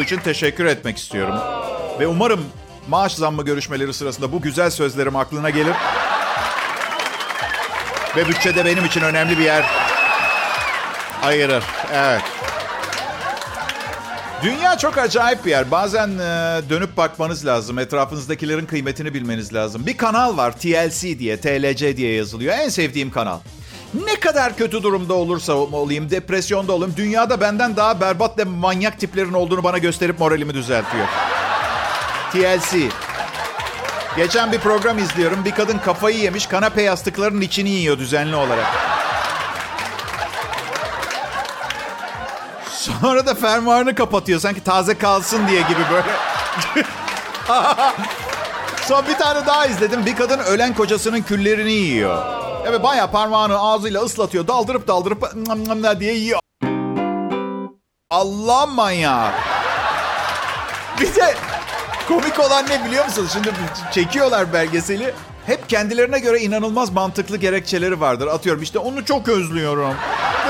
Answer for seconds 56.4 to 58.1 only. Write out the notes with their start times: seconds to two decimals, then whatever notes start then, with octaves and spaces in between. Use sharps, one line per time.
56.63 C3 G3 C4 D#4 G4
56.96 G3 D4 F4 B4
57.30 G3 C4 G4 B4